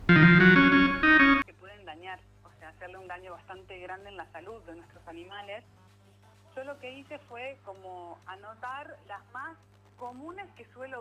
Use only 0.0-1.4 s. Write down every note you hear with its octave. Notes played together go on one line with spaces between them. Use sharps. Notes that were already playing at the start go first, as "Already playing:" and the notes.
F3
D#3
F3
F#3
C#4
C#4
D#4
C#4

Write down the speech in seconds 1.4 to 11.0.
que pueden dañar, o sea, hacerle un daño bastante grande en la salud de nuestros animales. Yo lo que hice fue como anotar las más comunes que suelo